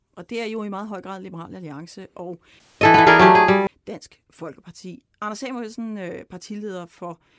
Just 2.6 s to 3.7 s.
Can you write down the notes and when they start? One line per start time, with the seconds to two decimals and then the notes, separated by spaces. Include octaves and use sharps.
2.81 E3 A4 D#5
2.94 E3 B3
3.07 E3 G#4 A#4 D5
3.19 F#3 A3 G4
3.35 G#4
3.48 G3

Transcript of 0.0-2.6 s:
Og det er jo i meget høj grad Liberal Alliance og